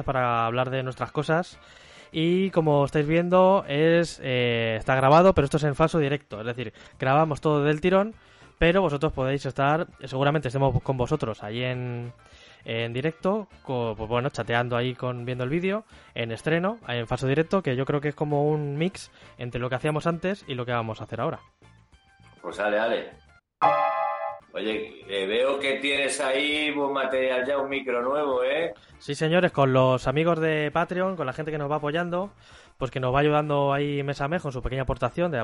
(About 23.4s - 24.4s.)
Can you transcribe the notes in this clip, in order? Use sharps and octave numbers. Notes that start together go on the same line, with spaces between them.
D5 E5 G5 G#5 C6 D#6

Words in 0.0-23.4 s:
para hablar de nuestras cosas. Y como estáis viendo, es eh, está grabado, pero esto es en falso directo. Es decir, grabamos todo del tirón, pero vosotros podéis estar, seguramente estemos con vosotros allí en, en directo, pues bueno, chateando ahí con viendo el vídeo, en estreno, en falso directo, que yo creo que es como un mix entre lo que hacíamos antes y lo que vamos a hacer ahora. Pues ale, ale.